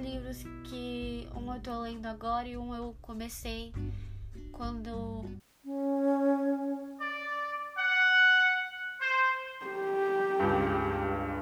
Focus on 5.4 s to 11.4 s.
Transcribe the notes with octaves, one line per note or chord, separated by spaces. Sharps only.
C#4
D5
F#5
C5
G4
C#2 G2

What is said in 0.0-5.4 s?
livros que um eu tô lendo agora e um eu comecei quando